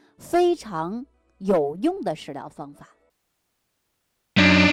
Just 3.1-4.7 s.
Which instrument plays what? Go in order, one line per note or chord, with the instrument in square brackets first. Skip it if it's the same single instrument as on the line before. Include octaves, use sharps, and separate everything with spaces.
[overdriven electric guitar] F#2 [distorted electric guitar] D4 D#4